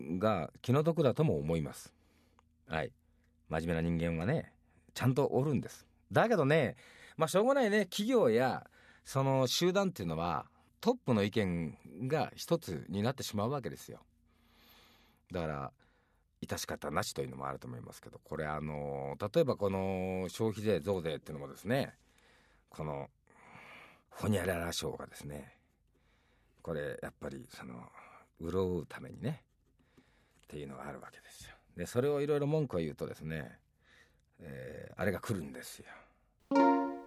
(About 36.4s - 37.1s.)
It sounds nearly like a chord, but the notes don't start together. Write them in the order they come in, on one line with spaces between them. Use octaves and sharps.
C#4 A#4 F4